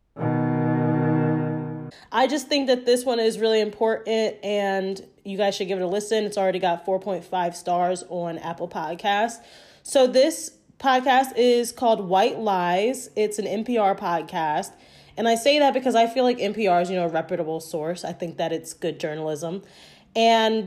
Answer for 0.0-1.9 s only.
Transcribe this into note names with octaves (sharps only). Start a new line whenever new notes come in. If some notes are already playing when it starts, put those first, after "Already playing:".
B2 D#3